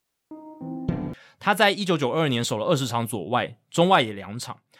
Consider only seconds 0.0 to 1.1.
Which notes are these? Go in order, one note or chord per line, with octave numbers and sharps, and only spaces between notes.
D#4
E3 C4
D3 E3 B3 C4 D4